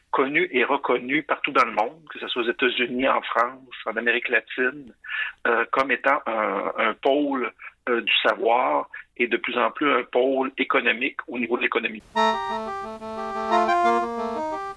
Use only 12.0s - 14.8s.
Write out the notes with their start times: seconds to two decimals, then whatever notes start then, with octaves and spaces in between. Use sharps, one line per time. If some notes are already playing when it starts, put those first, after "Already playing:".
12.16 A3 A#5
12.33 G4
12.50 A3
12.66 G4
12.83 A3
13.00 A3
13.17 G4
13.34 A3
13.51 F4 A#5
13.68 F4 G5
13.84 A#3 F5
14.01 A#3
14.18 A3
14.35 D#4
14.52 G4